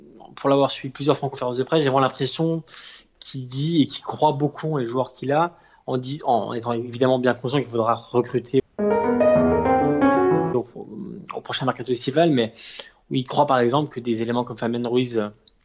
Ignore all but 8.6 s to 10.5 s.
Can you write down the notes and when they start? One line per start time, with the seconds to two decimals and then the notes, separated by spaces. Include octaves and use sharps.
8.79 G#3
8.90 A#4
9.04 B3
9.20 D#5
9.35 E2
9.52 A#4
9.65 C4
9.81 D3
10.01 C#4
10.16 F#4
10.31 E3